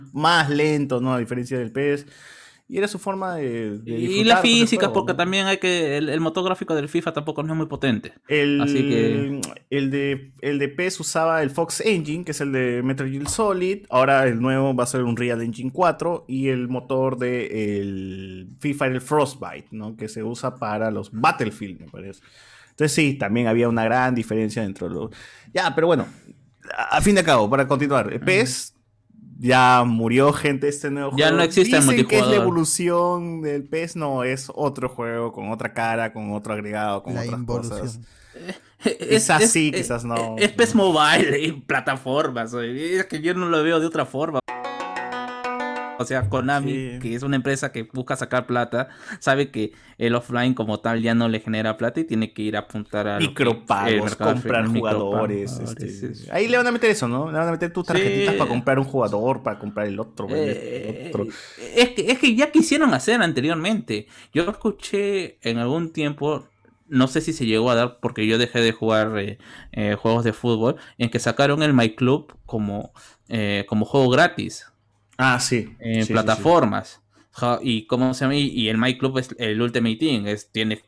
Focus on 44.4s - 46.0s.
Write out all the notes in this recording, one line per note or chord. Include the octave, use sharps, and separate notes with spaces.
B2
C#4
F#3
B2
B3
B3
B3
D4
B3